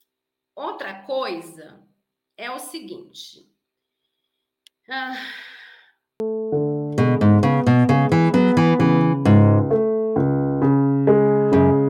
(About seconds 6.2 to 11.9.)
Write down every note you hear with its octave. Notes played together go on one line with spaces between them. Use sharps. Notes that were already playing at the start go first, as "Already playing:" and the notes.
Already playing: A3
D3
B2 G#3
G#2
C#3 B3
B2
C#3 G#3
E3
F#3 B3
E3
C#3 E3
C#2 G#2
A3
C#2
C#3
G#3
F#2 C#3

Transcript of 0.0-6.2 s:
outra coisa é o seguinte. Ah,